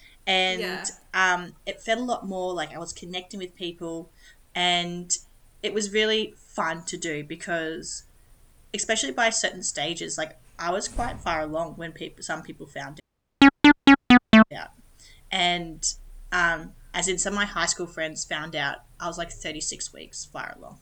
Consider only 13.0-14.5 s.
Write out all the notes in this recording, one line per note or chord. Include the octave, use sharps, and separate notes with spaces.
C#4
D4
C#4
B3
A3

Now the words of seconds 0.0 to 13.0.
and Yeah. um, it felt a lot more like I was connecting with people, and it was really fun to do because, especially by certain stages, like I was quite far along when people some people found